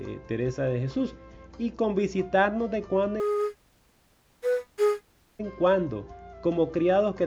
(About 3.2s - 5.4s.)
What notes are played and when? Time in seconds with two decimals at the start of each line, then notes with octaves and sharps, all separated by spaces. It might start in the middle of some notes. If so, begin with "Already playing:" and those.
Already playing: G#4
4.44 B4
4.79 G#4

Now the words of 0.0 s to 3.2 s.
eh, Teresa de Jesús, y con visitarnos de cuando